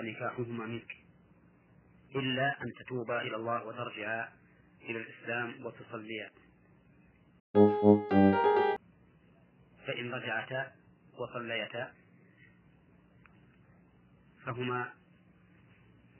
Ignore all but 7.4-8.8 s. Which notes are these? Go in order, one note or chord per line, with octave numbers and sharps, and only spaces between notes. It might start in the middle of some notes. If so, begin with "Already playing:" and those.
G#2 G#4
G#2
G2 G4
A#4
G#4
G4